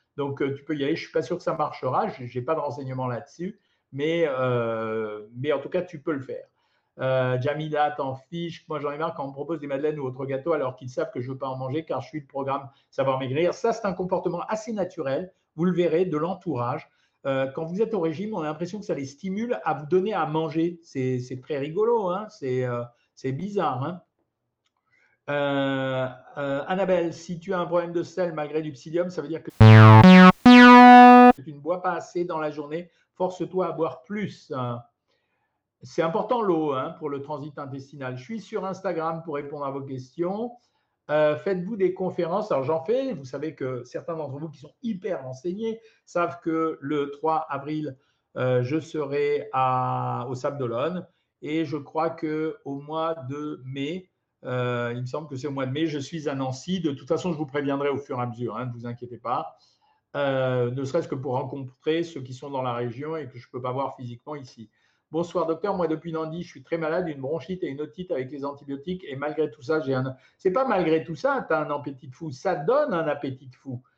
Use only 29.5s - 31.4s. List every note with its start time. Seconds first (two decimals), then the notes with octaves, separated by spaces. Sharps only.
29.61 A2
30.04 F#3
30.46 B3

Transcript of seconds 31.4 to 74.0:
tu ne bois pas assez dans la journée. Force-toi à boire plus. Hein. C'est important l'eau hein, pour le transit intestinal. Je suis sur Instagram pour répondre à vos questions. Euh, faites-vous des conférences Alors j'en fais. Vous savez que certains d'entre vous qui sont hyper renseignés savent que le 3 avril, euh, je serai au Sable d'Olonne et je crois que au mois de mai, euh, il me semble que c'est au mois de mai, je suis à Nancy. De toute façon, je vous préviendrai au fur et à mesure. Hein, ne vous inquiétez pas. ne serait-ce que pour rencontrer ceux qui sont dans la région et que je ne peux pas voir physiquement ici. Bonsoir docteur, moi depuis lundi, je suis très malade, une bronchite et une otite avec les antibiotiques et malgré tout ça, j'ai un. C'est pas malgré tout ça, tu as un appétit de fou, ça donne un appétit de fou.